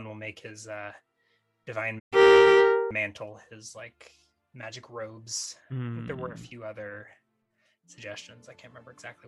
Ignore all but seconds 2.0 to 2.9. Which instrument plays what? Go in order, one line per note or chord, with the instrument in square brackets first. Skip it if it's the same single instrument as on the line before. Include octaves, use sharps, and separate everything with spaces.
[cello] G4 [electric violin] A#4